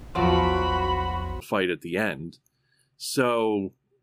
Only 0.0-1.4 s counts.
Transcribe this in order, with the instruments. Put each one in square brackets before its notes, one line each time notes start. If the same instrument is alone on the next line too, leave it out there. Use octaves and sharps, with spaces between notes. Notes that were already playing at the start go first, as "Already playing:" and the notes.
[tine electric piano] A#1 E2 C6 [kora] F3 F#3 D5 [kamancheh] F#4 B5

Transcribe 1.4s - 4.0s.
fight at the end. So,